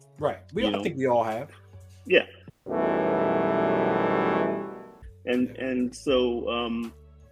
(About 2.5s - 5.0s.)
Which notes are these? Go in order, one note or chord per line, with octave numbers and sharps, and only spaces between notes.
B1 F#2 B2 E3 G3 A3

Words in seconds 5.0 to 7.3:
And and so um,